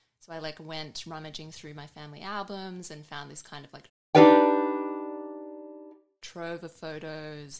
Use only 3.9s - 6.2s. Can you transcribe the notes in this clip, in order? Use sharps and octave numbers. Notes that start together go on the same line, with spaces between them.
D4 D#4 G4 B4 D5 G5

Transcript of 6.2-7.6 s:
trove of photos.